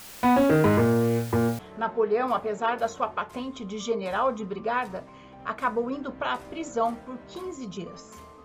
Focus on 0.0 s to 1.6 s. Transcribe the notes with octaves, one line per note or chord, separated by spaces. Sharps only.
B3
C#4
D#3
G#2
A#2
A#2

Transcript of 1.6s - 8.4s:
Napoleão, apesar da sua patente de general de brigada, acabou indo para a prisão por 15 dias.